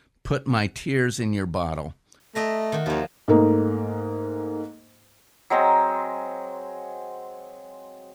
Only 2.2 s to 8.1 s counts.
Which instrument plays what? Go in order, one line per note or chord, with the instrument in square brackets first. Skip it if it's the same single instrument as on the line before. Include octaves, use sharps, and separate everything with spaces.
[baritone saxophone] A3 [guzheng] D#5 E5 A#5
[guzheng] D#3 F#4
[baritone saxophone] D#2 [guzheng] F3 F#3
[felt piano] G#2 A3 A#3 D#4
[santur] F#3 G#3 C4